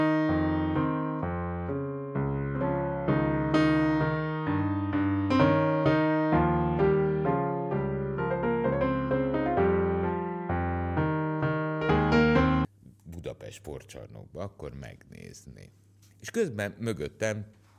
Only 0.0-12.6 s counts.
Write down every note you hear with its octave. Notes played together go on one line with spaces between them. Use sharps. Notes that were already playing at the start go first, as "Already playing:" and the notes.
Already playing: D#3 D#4
F2
D#3 C4
F2
C#3
C#2
C4
F3 C#4
C#2 D#3 D#4
D#3 D#4
D#3
G2
G2
C4
D#3 C#4
D#3 D#4
D#2 F3 F4
D#2 G3 G4
C#3 F3 F4
C#2 G3 G4
F3 A#4
C5
A#3 A#4
C#2 C5
C#5
C4 C5
C#3 C4 C5
D#4
F4
F2 G3 G4
F3
F2
D#3
D#3
A#4
D#2 G#3 G#4
A#3 A#4
D#2 C4 C5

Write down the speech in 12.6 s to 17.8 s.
Budapest sportcsarnokba, akkor megnézni. És közben mögöttem